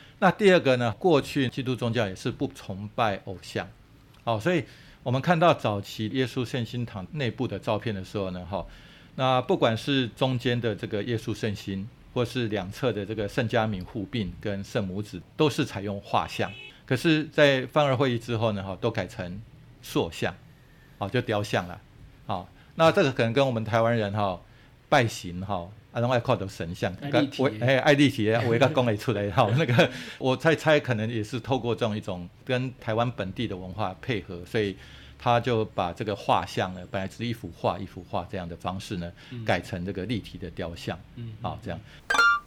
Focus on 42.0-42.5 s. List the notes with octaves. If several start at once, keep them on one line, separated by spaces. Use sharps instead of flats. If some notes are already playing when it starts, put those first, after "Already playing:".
D6 F6 G6